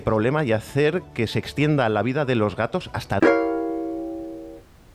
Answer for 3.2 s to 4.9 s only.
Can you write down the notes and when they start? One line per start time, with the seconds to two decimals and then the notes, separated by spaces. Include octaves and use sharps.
3.22 E4 G4 A#4 C#5 F5